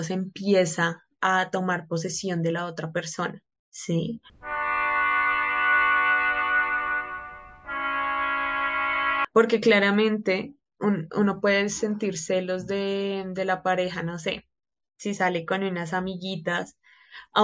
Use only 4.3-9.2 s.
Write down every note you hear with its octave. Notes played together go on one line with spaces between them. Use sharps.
B3 D4 F#4
G#3 C#4 E4